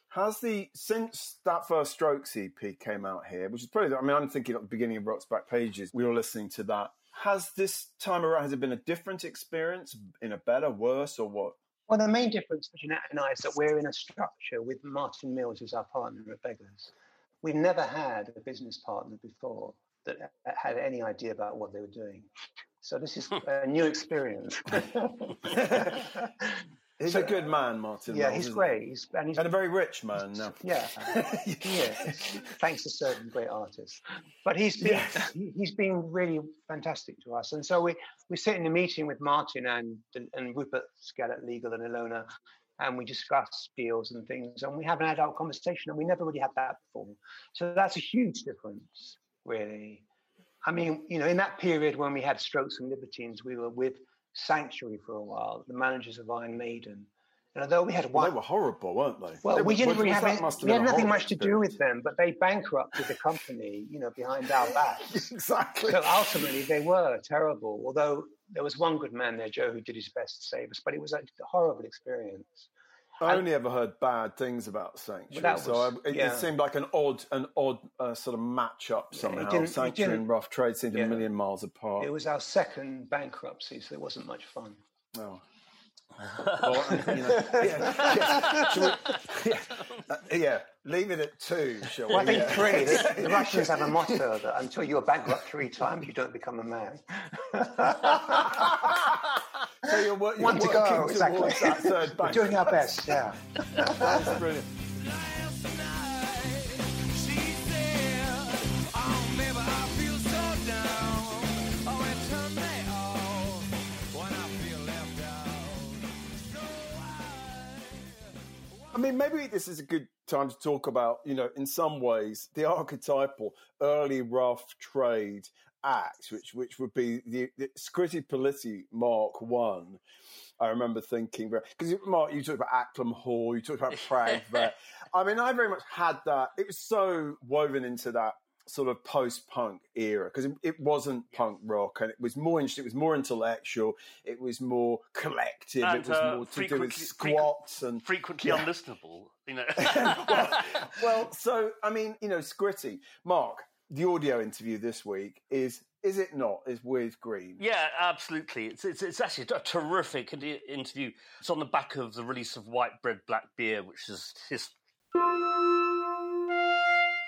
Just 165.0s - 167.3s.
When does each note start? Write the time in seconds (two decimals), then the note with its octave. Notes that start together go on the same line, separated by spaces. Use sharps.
165.15 F4 E6
166.51 F5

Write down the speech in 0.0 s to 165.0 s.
Has the since that first Strokes EP came out here, which is probably I mean I'm thinking at the beginning of Rock's Back Pages, we were listening to that has this time around has it been a different experience in a better worse or what? Well the main difference for jeanette and i is that we're in a structure with martin mills as our partner at beggars. We've never had a business partner before that had any idea about what they were doing. So this is a new experience He's so, a good man, Martin. Yeah, he's great. He's, and, he's, and a very rich man now. Yeah, yeah. Thanks to certain great artists, but he's been, he's been really fantastic to us. And so we we sit in a meeting with Martin and and Rupert Skellett Legal and Ilona, and we discuss deals and things, and we have an adult conversation, and we never really had that before. So that's a huge difference, really. I mean, you know, in that period when we had Strokes and Libertines, we were with Sanctuary for a while, the managers of Iron Maiden. And although we had one, well, they were horrible, weren't they? Well, they we didn't really have, any, we had nothing much to do with them, but they bankrupted the company, you know, behind our backs. exactly. So ultimately, they were terrible. Although there was one good man there, Joe, who did his best to save us, but it was a horrible experience. I only ever heard bad things about Sanctuary, was, so I, it, yeah. it, seemed like an odd, an odd uh, sort of match up somehow. Yeah, Sanctuary and Rough Trade seemed yeah. a million miles apart. It was our second bankruptcy, so it wasn't much fun. Oh. well, you know, yeah, yeah, leave it at two, shall well, we? I think three. The, the, Russians have a motto that until you're bankrupt three times, you don't become a man. so you're, you're One to go, exactly. that third bank. We're doing our best, yeah. That's brilliant. I mean, maybe this is a good time to talk about, you know, in some ways, the archetypal early rough trade act, which which would be the, the Scritti Politti Mark One. I remember thinking because Mark, you talked about Acklam Hall, you talked about Prag but I mean, I very much had that. It was so woven into that sort of post-punk era because it, it, wasn't punk rock and it was more interesting. It was more intellectual. It was more collective. And, it was uh, more to do with squats and frequently yeah. unlistenable. You know. well, well, so I mean, you know, Scritti, Mark, the audio interview this week is is it not? Is with Green? Yeah, absolutely. It's, it's, it's actually a terrific interview. It's on the back of the release of White Bread Black Beer, which is his